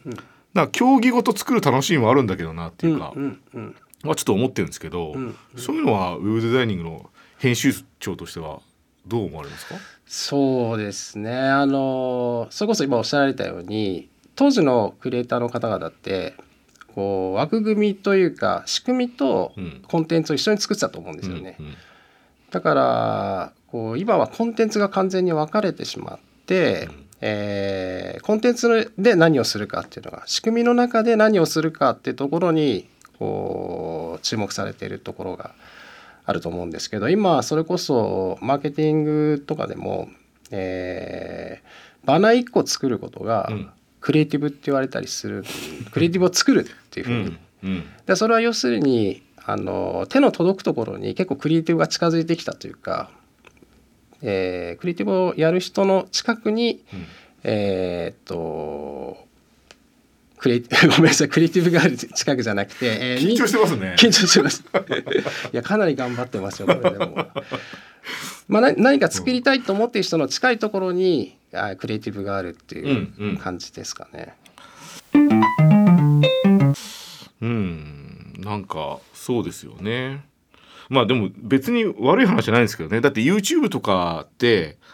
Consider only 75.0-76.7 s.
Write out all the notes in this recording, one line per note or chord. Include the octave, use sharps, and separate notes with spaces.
D4
A2
B5
D#3
G#3
F3
D3
C5
G3
C#3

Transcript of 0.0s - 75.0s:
なんか競技ごと作る楽しみもあるんだけどなっていうか、まあ、ちょっと思ってるんですけど、うん。そういうのはウェブデザイニングの編集長としてはどう思われますか？そうですね。あのそれこそ今おっしゃられたように当時のクリエイターの方々ってこう枠組みというか仕組みとうん。コンテンツを一緒に作ってたと思うんですよね。うんうん。だからこう今はコンテンツが完全に分かれてしまって、えーコンテンツで何をするかっていうのが仕組みの中で何をするかっていうところにこう注目されているところがあると思うんですけど今それこそマーケティングとかでも、えーバナー1個作ることがうん。クリエイティブって言われたりするクリエイティブを作るっていうふうに、うん。うん。でそれは要するにあの手の届くところに結構クリエイティブが近づいてきたというか、えークリエイティブをやる人の近くにうん。えーっとクリエイ ごめんなさいクリエイティブがある近くじゃなくて、えー緊張してますね。緊張してます。いやかなり頑張ってますよこれでも。まあ、な何か作りたいと思っている人の近いところにあクリエイティブがあるっていうんうん。う感じですかね。